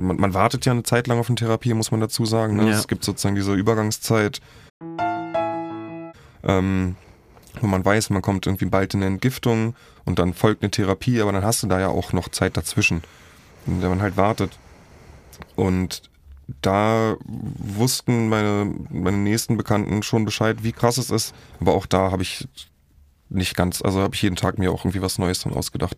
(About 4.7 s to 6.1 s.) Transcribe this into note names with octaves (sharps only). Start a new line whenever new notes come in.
E3
A2 F5 A5
E3
A2 E5 G#5
E3
A2
E3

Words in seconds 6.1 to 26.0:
ähm, wo man weiß, man kommt irgendwie bald in eine Entgiftung und dann folgt eine Therapie, aber dann hast du da ja auch noch Zeit dazwischen, in der man halt wartet. Und da wussten meine, meine nächsten Bekannten schon Bescheid, wie krass es ist, aber auch da habe ich nicht ganz, also habe ich jeden Tag mir auch irgendwie was Neues dann ausgedacht.